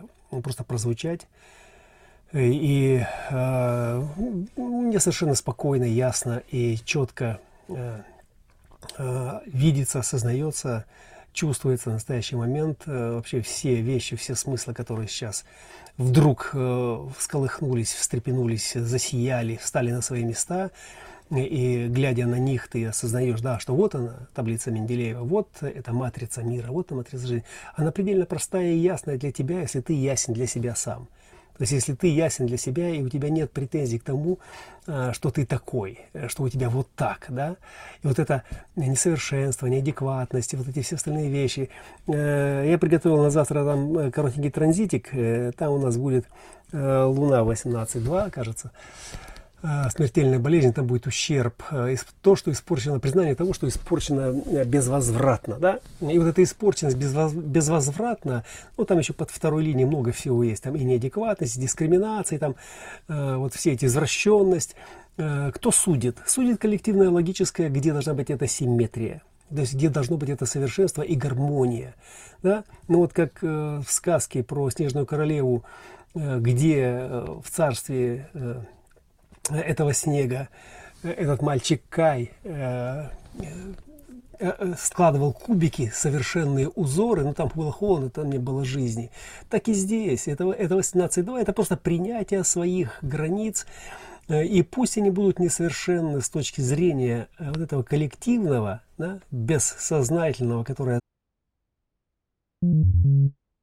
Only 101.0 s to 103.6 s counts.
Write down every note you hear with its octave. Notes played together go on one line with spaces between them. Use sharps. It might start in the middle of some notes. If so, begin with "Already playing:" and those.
F3
D#3
F#2
F2
C#3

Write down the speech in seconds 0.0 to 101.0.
просто прозвучать. И э, мне совершенно спокойно, ясно и четко э, э, видится, осознается, чувствуется настоящий момент э, вообще все вещи, все смыслы, которые сейчас вдруг э, всколыхнулись, встрепенулись, засияли, встали на свои места, и глядя на них, ты осознаешь, да, что вот она, таблица Менделеева, вот эта матрица мира, вот она матрица жизни. Она предельно простая и ясная для тебя, если ты ясен для себя сам. То есть, если ты ясен для себя, и у тебя нет претензий к тому, а, что ты такой, что у тебя вот так, да, и вот это несовершенство, неадекватность, вот эти все остальные вещи. Э, я приготовил на завтра там э, коротенький транзитик, э, там у нас будет Луна 18.2, кажется. А, смертельная болезнь, там будет ущерб, а, то, что испорчено, признание того, что испорчено э, безвозвратно, да, и вот эта испорченность безвоз, безвозвратно, ну, там еще под второй линией много всего есть, там и неадекватность, и дискриминация, там э, вот все эти извращенность, э, кто судит? Судит коллективное логическое, где должна быть эта симметрия, то есть где должно быть это совершенство и гармония, да, ну, вот как в сказке про Снежную Королеву, где в царстве этого снега этот мальчик Кай э, э, складывал кубики, совершенные узоры, но там было холодно, там не было жизни. Так и здесь. Это, это 18.2, это просто принятие своих границ, э, и пусть они будут несовершенны с точки зрения вот этого коллективного, да, бессознательного, которое